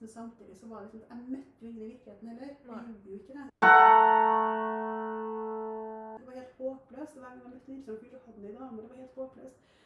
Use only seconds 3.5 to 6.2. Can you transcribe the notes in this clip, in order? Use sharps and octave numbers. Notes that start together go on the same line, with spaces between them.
A3 F#5 A#5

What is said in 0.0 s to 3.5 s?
Men samtidig så var det liksom, jeg møtte jo ingen i virkeligheten heller. Jeg gjorde jo ikke det.